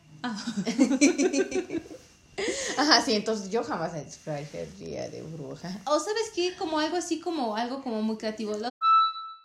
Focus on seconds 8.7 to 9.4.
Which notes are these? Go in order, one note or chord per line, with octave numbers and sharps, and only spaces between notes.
E6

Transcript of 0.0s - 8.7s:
Ah. Ajá, sí, entonces yo jamás me disfrazaría de burbuja. O sabes qué, como algo así como algo como muy creativo. La